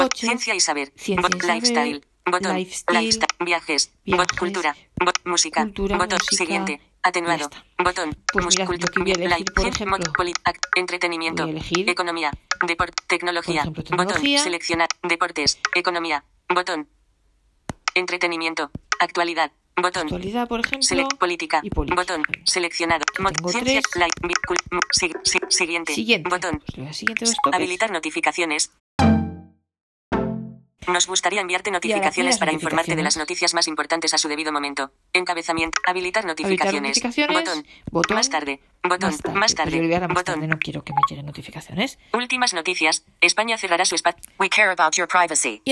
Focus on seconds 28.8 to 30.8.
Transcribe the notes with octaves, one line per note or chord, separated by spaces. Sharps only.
F2 D#3 A3 G5
C2 C3 F3 A3